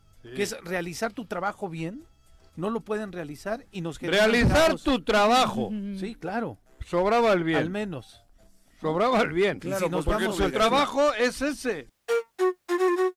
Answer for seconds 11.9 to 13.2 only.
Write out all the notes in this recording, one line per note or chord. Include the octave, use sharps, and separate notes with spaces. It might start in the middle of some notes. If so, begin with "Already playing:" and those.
A#4
F#4
F4
F#4
F4
F#4